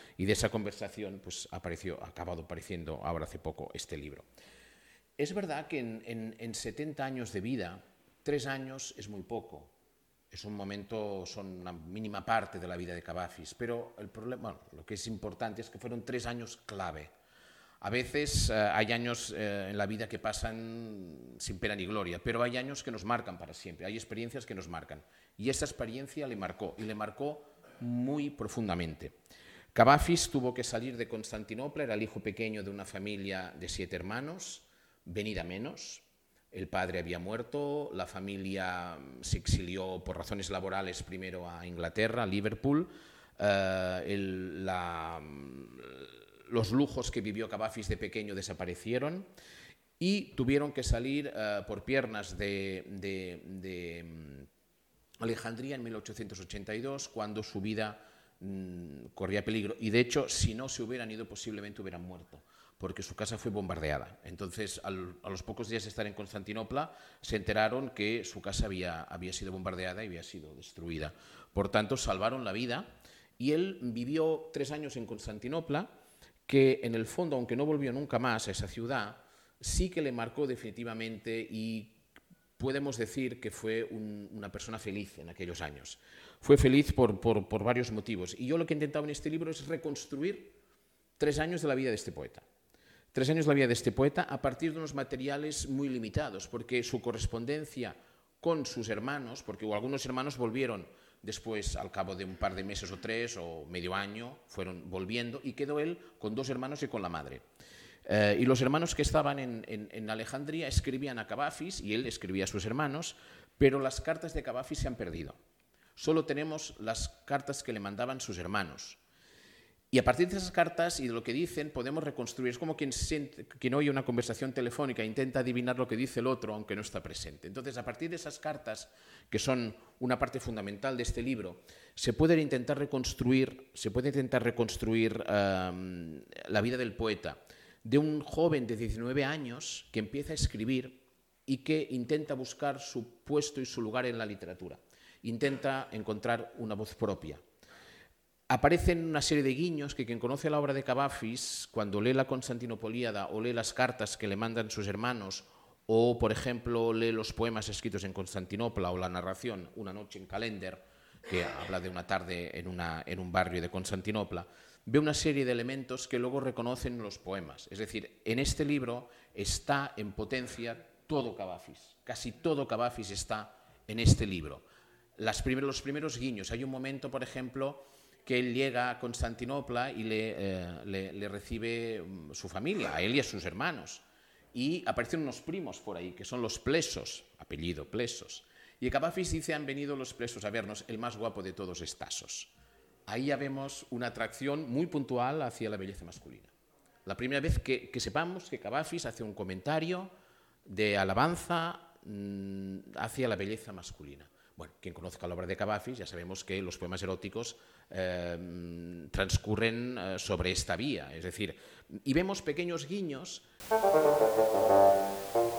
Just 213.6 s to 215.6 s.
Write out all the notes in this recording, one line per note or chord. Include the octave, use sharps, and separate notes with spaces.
A3
G3
D#3
D3
A2
A2
G2
A2
G2
A#2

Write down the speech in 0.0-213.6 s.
y de esa conversación pues, ha acabado apareciendo ahora hace poco este libro. Es verdad que en, 70 años de vida, tres años es muy poco, es un momento, son una mínima parte de la vida de Cavafis, pero el problema, lo que es importante es que fueron tres años clave a veces eh, hay años eh, en la vida que pasan sin pena ni gloria, pero hay años que nos marcan para siempre, hay experiencias que nos marcan. Y esa experiencia le marcó, y le marcó muy profundamente. Cavafis tuvo que salir de Constantinopla, era el hijo pequeño de una familia de siete hermanos, venida menos. El padre había muerto, la familia se exilió por razones laborales primero a Inglaterra, a Liverpool. Eh, la- los lujos que vivió Cavafis de pequeño desaparecieron y tuvieron que salir eh, por piernas de, mm, Alejandría en 1882, cuando su vida mm, corría peligro. Y de hecho, si no se hubieran ido, posiblemente hubieran muerto, porque su casa fue bombardeada. Entonces, a los pocos días de estar en Constantinopla, se enteraron que su casa había, había sido bombardeada y había sido destruida. Por tanto, salvaron la vida y él vivió tres años en Constantinopla, que en el fondo, aunque no volvió nunca más a esa ciudad, sí que le marcó definitivamente y podemos decir que fue un- una persona feliz en aquellos años. Fue feliz por, por- por varios motivos. Y yo lo que he intentado en este libro es reconstruir tres años de la vida de este poeta. Tres años de la vida de este poeta a partir de unos materiales muy limitados, porque su correspondencia con sus hermanos, porque algunos hermanos volvieron después, al cabo de un par de meses o tres o medio año, fueron volviendo y quedó él con dos hermanos y con la madre. Eh, y los hermanos que estaban en, en- en Alejandría escribían a Cavafis y él escribía a sus hermanos, pero las cartas de Cavafis se han perdido. Solo tenemos las cartas que le mandaban sus hermanos. Y a partir de esas cartas y de lo que dicen podemos reconstruir. Es como quien, siente- quien oye una conversación telefónica e intenta adivinar lo que dice el otro aunque no está presente. Entonces, a partir de esas cartas, que son una parte fundamental de este libro, se puede intentar reconstruir, se puede intentar reconstruir am, la vida del poeta, de un joven de 19 años que empieza a escribir y que intenta buscar su puesto y su lugar en la literatura. Intenta encontrar una voz propia. Aparecen una serie de guiños que quien conoce la obra de Cavafis, cuando lee la Constantinopolíada o lee las cartas que le mandan sus hermanos, o por ejemplo lee los poemas escritos en Constantinopla o la narración Una noche en Calender, que habla de una tarde en, una- en un barrio de Constantinopla, ve una serie de elementos que luego reconocen los poemas. Es decir, en este libro está en potencia todo Cavafis, casi todo Cavafis está en este libro. Los primeros guiños. Hay un momento, por ejemplo, que él llega a Constantinopla y le, eh, recibe mm, su familia, a él y a sus hermanos. Y aparecen unos primos por ahí, que son los plesos, apellido plesos. Y Cavafis dice, han venido los plesos a vernos, el más guapo de todos es Tasos. Ahí ya vemos una atracción muy puntual hacia la belleza masculina. La primera vez que, sepamos que Cavafis hace un comentario de alabanza mm, hacia la belleza masculina. Bueno, quien conozca la obra de Cavafis ya sabemos que los poemas eróticos mm, transcurren eh, sobre esta vía, es decir, y vemos pequeños guiños